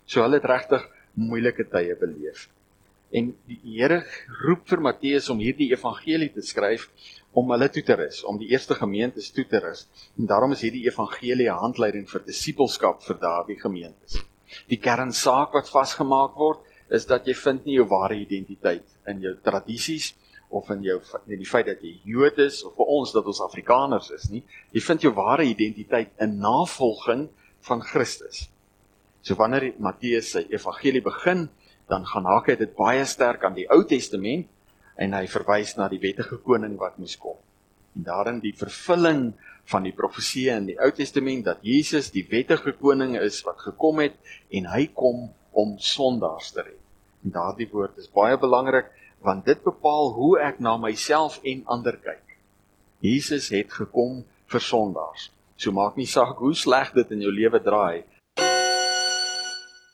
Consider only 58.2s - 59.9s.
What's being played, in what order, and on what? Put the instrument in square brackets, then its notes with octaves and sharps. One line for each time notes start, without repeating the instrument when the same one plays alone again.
[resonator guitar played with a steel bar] F#4 C5 [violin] F#6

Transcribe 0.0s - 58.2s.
So hulle het regtig moeilike tye beleef. En die Here roep vir Matteus om hierdie evangelie te skryf om hulle toe te rus, om die eerste gemeentes toe te rus. En daarom is hierdie evangelie 'n handleiding vir disippelskap vir daardie gemeentes. Die kernsaak wat vasgemaak word is dat jy vind nie jou ware identiteit in jou tradisies of in jou in die feit dat jy Jood is of vir ons dat ons Afrikaners is nie. Jy vind jou ware identiteit in navolging van Christus. So wanneer Matteus sy evangelie begin, dan gaan haak hy dit baie sterk aan die Ou Testament en hy verwys na die wettige koning wat moes kom. En daarin die vervulling van die profeseë in die Ou Testament dat Jesus die wettige koning is wat gekom het en hy kom om sondaars te red. En daardie woord is baie belangrik want dit bepaal hoe ek na myself en ander kyk. Jesus het gekom vir sondaars. So maak nie saak hoe sleg dit in jou lewe draai